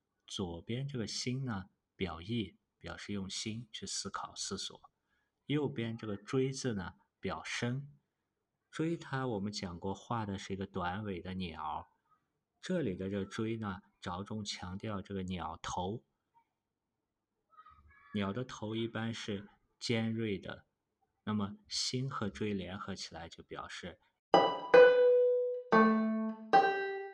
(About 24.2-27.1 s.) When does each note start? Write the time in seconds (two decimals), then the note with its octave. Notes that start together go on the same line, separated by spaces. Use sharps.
24.34 B5
24.74 B4
25.72 A3
26.53 G4